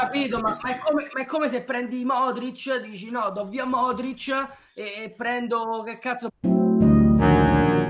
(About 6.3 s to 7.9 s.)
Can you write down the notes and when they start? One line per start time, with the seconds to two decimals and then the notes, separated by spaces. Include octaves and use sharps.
6.44 A2 F#3 C4 E4
6.80 A1 D2 D3 G3 D#5
7.20 A#1 F#2 D#3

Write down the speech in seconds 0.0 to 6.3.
capito, ma, ma è come, ma è come se prendi Modric, dici no, do via Modric e, e prendo che cazzo.